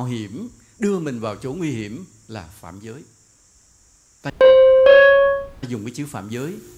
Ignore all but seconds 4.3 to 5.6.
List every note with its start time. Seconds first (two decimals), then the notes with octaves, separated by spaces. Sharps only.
4.41 C5
4.86 C#5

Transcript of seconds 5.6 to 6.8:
dùng cái chữ phạm giới,